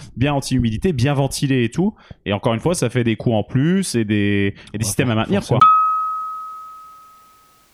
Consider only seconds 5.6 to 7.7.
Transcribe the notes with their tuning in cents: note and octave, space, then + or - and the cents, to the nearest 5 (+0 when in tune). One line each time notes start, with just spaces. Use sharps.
D#6 +40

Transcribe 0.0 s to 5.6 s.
bien anti-humidité, bien ventilées et tout. Et encore une fois, ça fait des coûts en plus et des, et des Ouais, systèmes à maintenir, quoi.